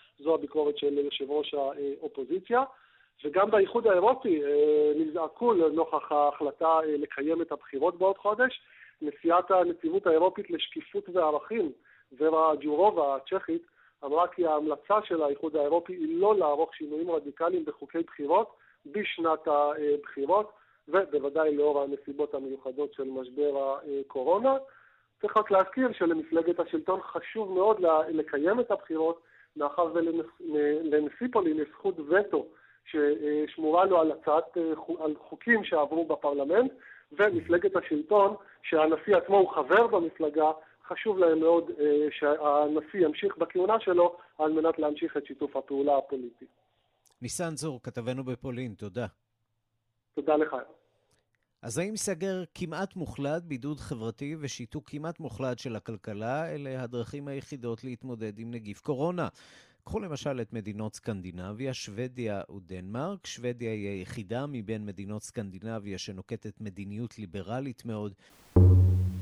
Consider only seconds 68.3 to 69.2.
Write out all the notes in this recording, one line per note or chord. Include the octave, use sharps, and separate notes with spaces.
F#2